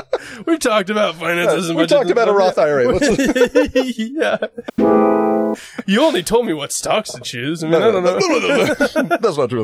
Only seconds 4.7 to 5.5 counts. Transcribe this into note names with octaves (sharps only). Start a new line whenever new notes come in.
A3 C4 E4 G4 G#4 B4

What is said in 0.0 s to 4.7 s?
We talked about finances. and we talked about a Roth IRA. Yeah,